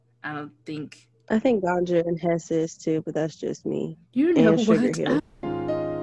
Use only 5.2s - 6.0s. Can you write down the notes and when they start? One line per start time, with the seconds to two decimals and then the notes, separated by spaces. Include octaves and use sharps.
5.43 G#2 D#3 G#3 C#4 F4 F5
5.68 D#4 D#5